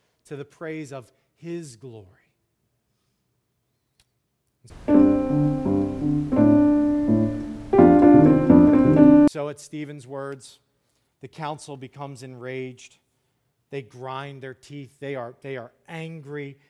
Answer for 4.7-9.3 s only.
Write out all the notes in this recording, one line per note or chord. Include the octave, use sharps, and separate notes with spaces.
D4
G2 C4
D3
G2
D3
C4
A2 D4
A2
G4
F2 D4 F4
D4 F4
C3 D#3
C4
F2 D4
D4
C4
C3 D#3
D4